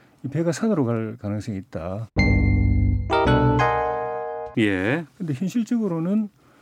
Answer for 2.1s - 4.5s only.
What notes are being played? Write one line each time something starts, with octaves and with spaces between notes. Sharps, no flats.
G#1 C#2 G2 B3 C7
E4 G4 A#4 D#5
C2 B2 D4 A4 F#6
A#4 D#5 F#5 G#5 C6